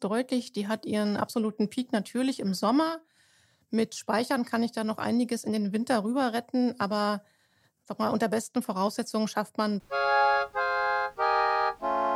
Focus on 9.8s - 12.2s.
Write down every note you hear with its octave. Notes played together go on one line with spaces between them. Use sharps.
G#4 C#5 F5 G#5
G#4 C5 F5 G#5
G4 A#4 D#5 G#5
A3 C#4 F4